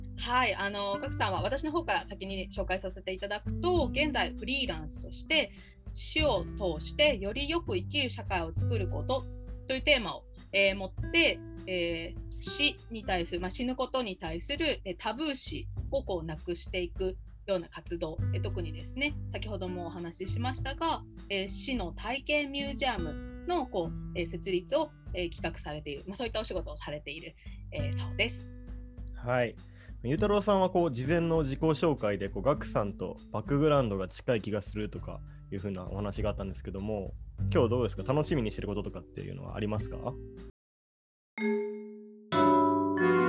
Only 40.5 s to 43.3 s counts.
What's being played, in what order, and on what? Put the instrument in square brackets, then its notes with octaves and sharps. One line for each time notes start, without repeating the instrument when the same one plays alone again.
[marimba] A3 G#4
[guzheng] G2 E4 [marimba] F#4 C#5 F5
[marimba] F3 [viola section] B3 F4 F#4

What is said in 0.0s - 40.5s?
はい、あの、ガクさんは私の方から先に紹介させていただくと、現在フリーランスとして死を通してよりよく生きる社会を作ることというテーマを、えー持って、えー死に対する、まあ、死ぬことに対する、タブー視をこうなくしていくような活動、え特にですね、先ほどもお話ししましたが、えー死の体験ミュージアムのこう、え設立を、え企画されている、まあ、そういったお仕事をされている、えーそうです。はい。ゆうたろうさんはこう事前の自己紹介でこうガクさんとバックグラウンドが近い気がするとかいうふうなお話があったんですけども今日どうですか？楽しみにしてることとかっていうのはありますか？